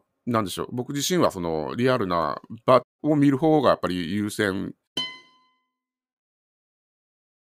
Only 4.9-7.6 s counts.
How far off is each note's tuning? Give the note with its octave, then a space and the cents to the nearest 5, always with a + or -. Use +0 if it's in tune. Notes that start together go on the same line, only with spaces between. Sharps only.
C6 -45